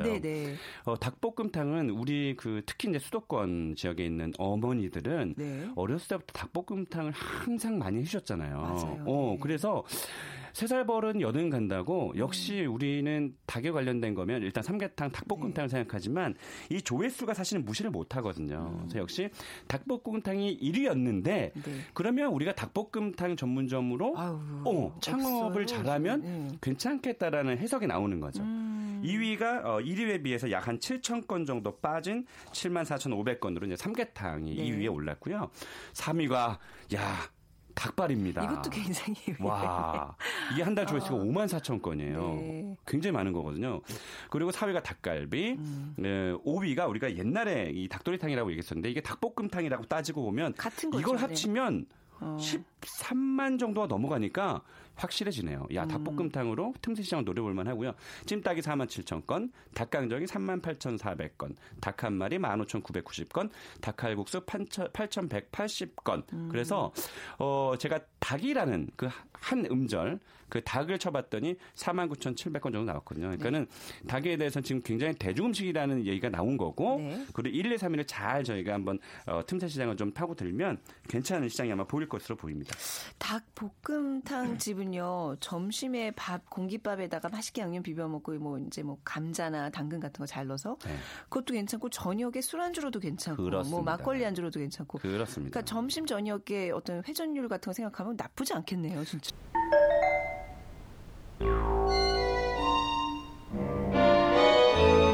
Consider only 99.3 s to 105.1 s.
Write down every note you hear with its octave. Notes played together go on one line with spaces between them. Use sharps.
E4
D5
E5
F#5
A1 G4 C#6
F#6 C7
B4
D4 A#5 C6
C#2 G2
C4 D4 F4 A#4
F#4 B4 D#5 F#5 G#5
E2 A3 C#4 B4 A5 D#6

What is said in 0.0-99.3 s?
네네. 네. 어, 닭볶음탕은 우리 그 특히 이제 수도권 지역에 있는 어머니들은 네. 어렸을 때부터 닭볶음탕을 항상 많이 해주셨잖아요. 맞아요. 어, 네. 그래서 세살 버른 여든 간다고 역시 음. 우리는 닭에 관련된 거면 일단 삼계탕, 닭볶음탕을 네. 생각하지만 이 조회수가 사실은 무시를 못 하거든요. 음. 그래서 역시 닭볶음탕이 1위였는데 네. 그러면 우리가 닭볶음탕 전문점으로 아유, 어, 창업을 없어요. 잘하면 네. 괜찮겠다라는 해석이 나오는 거죠. 음. 2위가 어, 1위에 비해서 약 한 7천 건 정도 빠진 7만 4,500건으로 이제 삼계탕이 네. 2위에 올랐고요. 3위가 야 닭발입니다. 이것도 굉장히 와 이게 한 달 조회수가 어. 5만 4천 건이에요. 네. 굉장히 많은 거거든요. 그리고 4위가 닭갈비, 음. 네, 5위가 우리가 옛날에 이 닭도리탕이라고 얘기했었는데 이게 닭볶음탕이라고 따지고 보면 같은 거죠. 이걸 합치면 네. 어. 13만 정도가 넘어가니까 확실해지네요. 야, 음. 닭볶음탕으로 틈새 시장 노려볼만 하고요. 찜닭이 4만 7천 건, 닭강정이 3만 8,400건, 닭 한 마리 15,990건, 닭칼국수 8,180건. 음. 그래서, 어, 제가 닭이라는 그 한 음절, 그 닭을 쳐봤더니 49,700건 정도 나왔거든요. 그러니까는 네. 닭에 대해서는 지금 굉장히 대중 음식이라는 얘기가 나온 거고, 네. 그리고 1, 2, 3일을 잘 저희가 한번 어, 틈새 시장을 좀 타고 들면 괜찮은 시장이 아마 보일 것으로 보입니다. 닭 볶음탕 집은요, 점심에 밥, 공깃밥에다가 맛있게 양념 비벼 먹고, 뭐, 이제 뭐, 감자나 당근 같은 거 잘 넣어서, 네. 그것도 괜찮고, 저녁에 술안주로도 괜찮고, 뭐 그렇습니다. 뭐, 막걸리 안주로도 괜찮고. 그렇습니다. 그러니까 점심, 저녁에 어떤 회전율 같은 거 생각하면 나쁘지 않겠네요, 진짜.